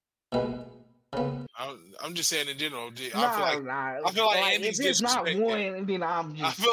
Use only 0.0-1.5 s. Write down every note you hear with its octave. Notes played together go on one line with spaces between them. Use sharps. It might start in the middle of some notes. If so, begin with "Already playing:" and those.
B2 G#3 B3
C#3 B3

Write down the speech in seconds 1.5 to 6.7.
I'm, I'm just saying in general. I feel Nah, like nah. I feel like Andy's if it's not one, then I'm I feel